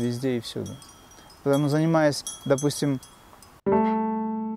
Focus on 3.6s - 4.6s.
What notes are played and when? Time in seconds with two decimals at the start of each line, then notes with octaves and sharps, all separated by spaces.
3.66 G3
3.72 A3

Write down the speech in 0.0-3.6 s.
везде и всюду. Поэтому, занимаясь, допустим,